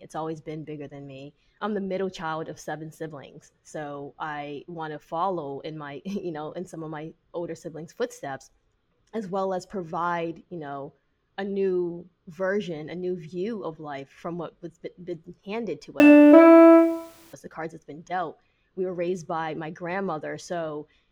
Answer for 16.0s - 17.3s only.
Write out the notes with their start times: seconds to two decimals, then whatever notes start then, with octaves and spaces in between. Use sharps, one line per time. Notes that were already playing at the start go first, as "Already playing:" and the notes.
Already playing: D4
16.33 E4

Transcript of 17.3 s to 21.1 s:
us, the cards that's been dealt. We were raised by my grandmother, so